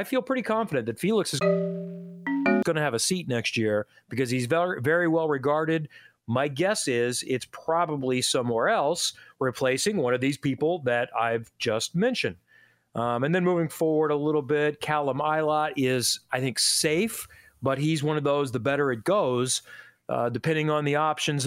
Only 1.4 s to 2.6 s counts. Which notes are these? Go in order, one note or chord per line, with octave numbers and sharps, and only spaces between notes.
F3 G4 D5 D#5
C#4
G#3 B3 F#4 C#5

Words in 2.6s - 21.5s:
going to have a seat next year because he's very, very well regarded. My guess is it's probably somewhere else, replacing one of these people that I've just mentioned. Um, and then moving forward a little bit, Callum Ilott is, I think, safe, but he's one of those, the better it goes, uh, depending on the options